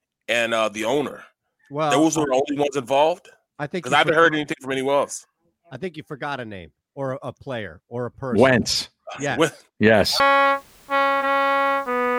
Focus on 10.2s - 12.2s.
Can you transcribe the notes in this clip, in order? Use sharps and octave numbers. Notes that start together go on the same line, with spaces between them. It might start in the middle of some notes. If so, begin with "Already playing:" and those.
Already playing: C#4
C#4
C#4
B3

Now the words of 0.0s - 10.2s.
and uh, the owner. Well, Those were the only ones involved. I think because I haven't forgot- heard anything from anyone else. I think you forgot a name or a, a player or a person. Wentz. Yeah. Wen- Yes.